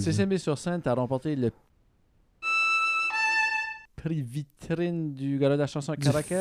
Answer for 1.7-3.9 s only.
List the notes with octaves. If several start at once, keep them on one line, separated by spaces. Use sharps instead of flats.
E6
A5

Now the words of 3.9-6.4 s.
vitrine du gala de la chanson à du Caracat.